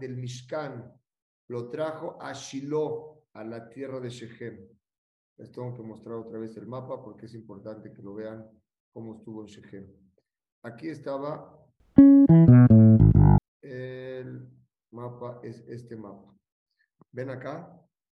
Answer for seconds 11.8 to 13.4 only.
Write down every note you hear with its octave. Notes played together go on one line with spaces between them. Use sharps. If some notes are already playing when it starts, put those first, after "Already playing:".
C#4
E3
B2
A2
G#1
G1